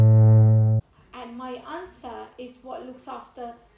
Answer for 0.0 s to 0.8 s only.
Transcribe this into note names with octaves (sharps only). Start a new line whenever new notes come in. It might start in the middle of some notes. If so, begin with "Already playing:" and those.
Already playing: A2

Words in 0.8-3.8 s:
and my answer is what looks after